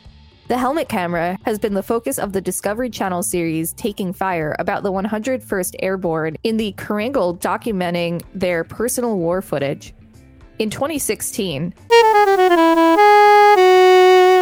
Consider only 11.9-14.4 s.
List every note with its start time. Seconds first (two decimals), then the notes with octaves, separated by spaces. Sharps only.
11.91 A#4
12.03 A4
12.14 G#4
12.26 G4
12.37 F#4
12.50 F4
12.56 E4
12.76 E4
12.96 G#4
13.56 F#4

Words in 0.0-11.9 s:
The helmet camera has been the focus of the Discovery Channel series Taking Fire about the 101st Airborne in the Korengal documenting their personal war footage. In 2016,